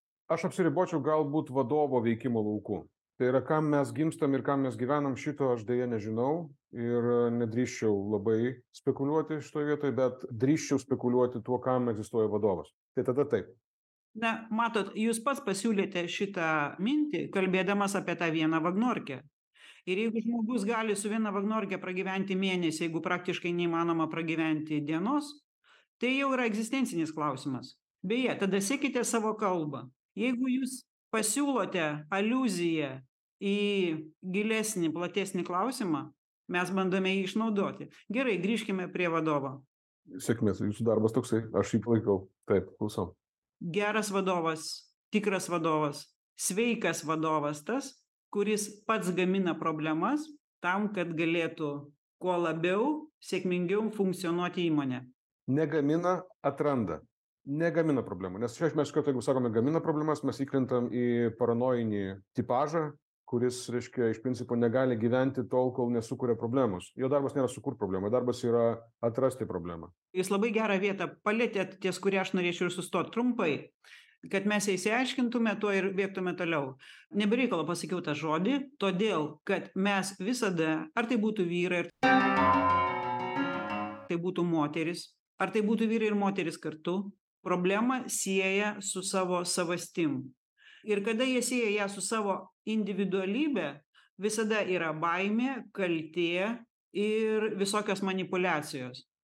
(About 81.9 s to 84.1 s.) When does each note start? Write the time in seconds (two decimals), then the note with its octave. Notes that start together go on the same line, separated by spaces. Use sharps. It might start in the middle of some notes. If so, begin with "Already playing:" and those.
82.03 G3 C4
82.20 G3
82.36 F#2
82.53 F#2
82.70 F#3
82.87 B2
83.03 B2
83.20 F#3
83.36 F3 C#4
83.53 G#2
83.70 G#2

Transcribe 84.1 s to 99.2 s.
tai būtų moterys ar tai būtų vyrai ir moterys kartu problemą sieja su savo savastim. Ir kada jie sieja ją su savo individualybe visada yra baimė kaltė ir visokios manipuliacijos.